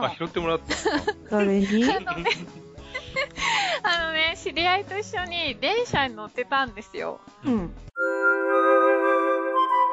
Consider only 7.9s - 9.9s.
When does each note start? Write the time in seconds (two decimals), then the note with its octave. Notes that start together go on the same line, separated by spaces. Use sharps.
7.98 E4 G4 C5 F6
8.49 D#6
9.01 D6
9.53 C6
9.70 B5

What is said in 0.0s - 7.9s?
あ、拾ってもらった。誰に？あのね、知り合いと一緒に電車に乗ってたんですよ。うん。